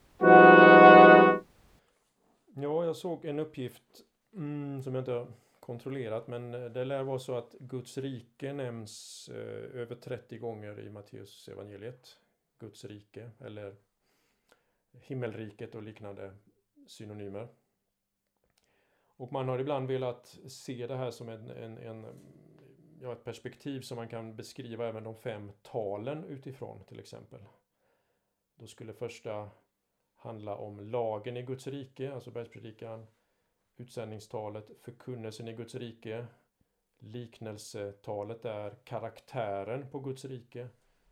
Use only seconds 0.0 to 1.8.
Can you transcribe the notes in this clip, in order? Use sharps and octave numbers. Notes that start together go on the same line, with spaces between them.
F3 G3 G#3 B3 D#4 F#4